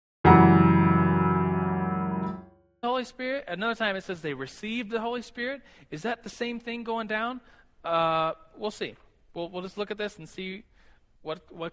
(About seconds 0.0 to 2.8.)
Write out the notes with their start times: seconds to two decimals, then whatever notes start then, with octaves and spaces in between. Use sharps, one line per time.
0.24 C#2 F#2 E3 G3 F#5 A#5